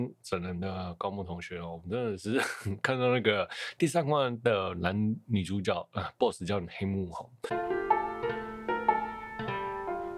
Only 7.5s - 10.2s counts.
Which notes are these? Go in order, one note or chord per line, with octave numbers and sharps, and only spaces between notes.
A3 F4
G4
A4
A#3
A3
A#4
A4
A3
G3
F4